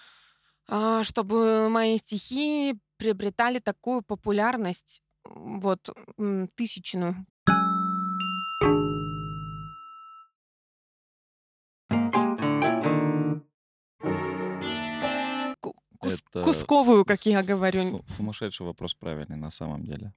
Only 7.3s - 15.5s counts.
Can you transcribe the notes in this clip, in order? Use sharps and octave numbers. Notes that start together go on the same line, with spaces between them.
F#3 G#3 C#4 G#5 E6 F#6 G#6
F7
G#1 C#3 D4 F#4 G#4
G#2 A#3
G#3 A#3 G4 G#5 C6
A2 D3
A#2 C#4 E4 C#5 G5
A#2 D3 D#3
F#2 D#3 A4 A#4 C#5
D#2 D4 D#4 E5
C4 D5 G#5